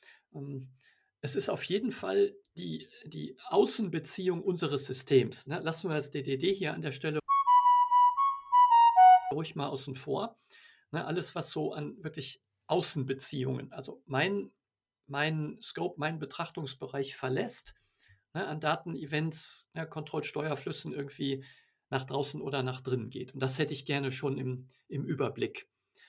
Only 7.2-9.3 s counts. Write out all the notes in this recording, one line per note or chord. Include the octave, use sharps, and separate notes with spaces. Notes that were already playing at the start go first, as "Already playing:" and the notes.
C#6
B5
B5
B5
C#6
B5
A#5
F#5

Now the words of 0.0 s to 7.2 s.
Ähm, es ist auf jeden Fall die, die Außenbeziehung unseres Systems. Ne? Lassen wir das DDD hier an der Stelle